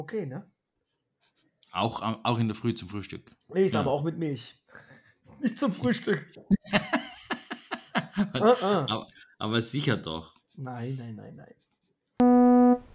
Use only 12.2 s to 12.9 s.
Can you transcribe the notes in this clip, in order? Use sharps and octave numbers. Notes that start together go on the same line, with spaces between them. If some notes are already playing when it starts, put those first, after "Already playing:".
Already playing: B3